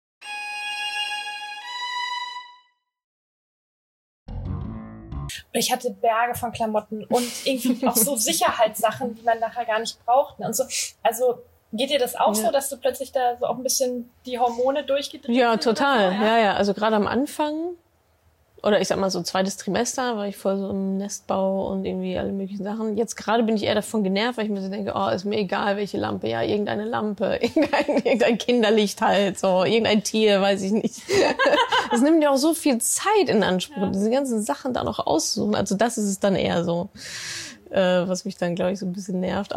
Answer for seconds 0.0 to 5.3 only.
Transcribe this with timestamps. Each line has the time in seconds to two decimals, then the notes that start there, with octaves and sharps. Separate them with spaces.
0.22 G#5 F7
1.63 B5
4.28 F1
4.45 C#2 F#2
4.61 A1 A2
5.12 C#2